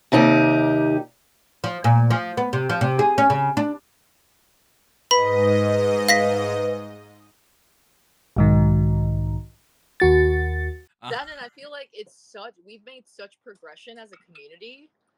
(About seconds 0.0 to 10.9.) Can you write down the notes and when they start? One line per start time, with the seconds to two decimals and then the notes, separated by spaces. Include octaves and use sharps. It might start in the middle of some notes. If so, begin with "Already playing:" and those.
0.12 D#2 C3 D#4 G4
1.64 F3
1.84 A#2
2.10 F3
2.37 B3
2.53 C3
2.69 F3
2.81 C3
2.99 G#4
3.18 C#4
3.30 C#3
3.57 D4
5.11 G#2 B4 D#5 B5
6.09 F5 A#6 B6
8.36 B1 G#2 D#3
10.00 D#2 F#4 A6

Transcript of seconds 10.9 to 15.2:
Uh, that and i feel like it's such we've made such progression as a community